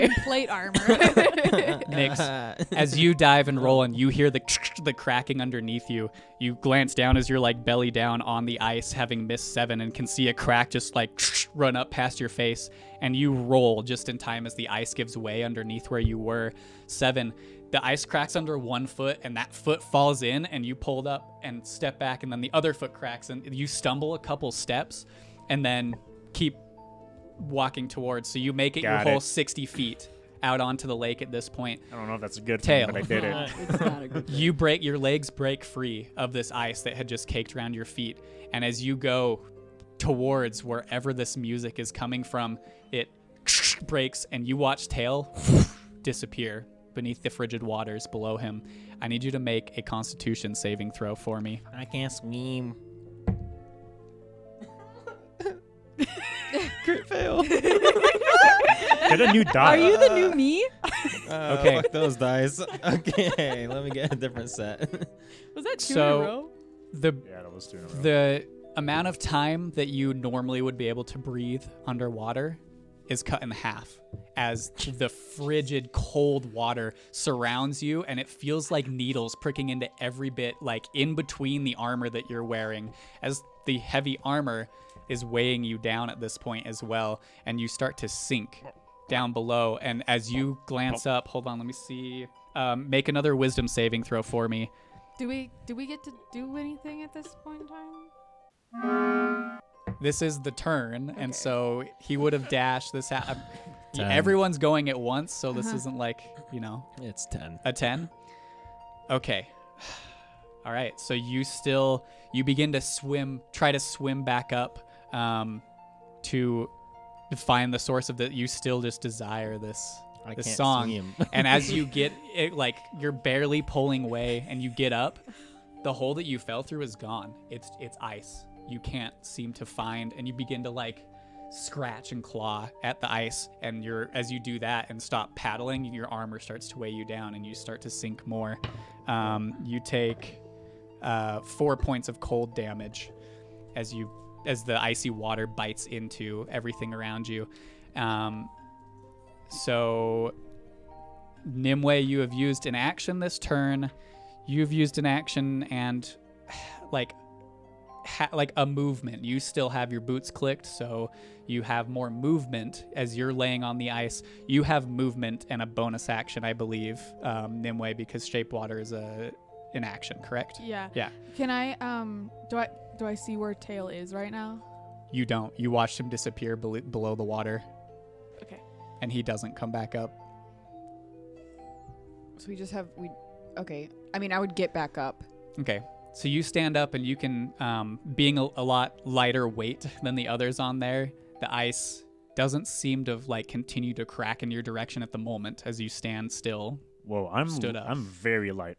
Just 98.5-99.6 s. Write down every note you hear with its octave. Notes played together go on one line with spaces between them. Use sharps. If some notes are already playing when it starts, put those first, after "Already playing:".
G#3 A#3 B3 F4 G4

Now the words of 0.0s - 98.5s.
in plate armor. Nix, as you dive and roll and you hear the the cracking underneath you, you glance down as you're like belly down on the ice, having missed seven, and can see a crack just like run up past your face, and you roll just in time as the ice gives way underneath where you were. Seven, the ice cracks under one foot, and that foot falls in, and you pulled up and step back, and then the other foot cracks, and you stumble a couple steps, and then keep walking towards. So you make it Got your whole it. 60 feet out onto the lake at this point. I don't know if that's a good Tail. thing, but I did it. it's not a good. You break your legs break free of this ice that had just caked around your feet, and as you go towards wherever this music is coming from, it breaks, and you watch Tail disappear beneath the frigid waters below him. I need you to make a Constitution saving throw for me. I can't swim. crit fail. Get a new die. Are you the new me? Uh, Okay. Fuck those dice. Okay, let me get a different set. Was that two So- in a row? The Yeah, that was two in a row. the amount of time that you normally would be able to breathe underwater is cut in half as the frigid cold water surrounds you and it feels like needles pricking into every bit like in between the armor that you're wearing as the heavy armor is weighing you down at this point as well and you start to sink down below and as you glance up hold on let me see um, make another wisdom saving throw for me Do we do we get to do anything at this point in time?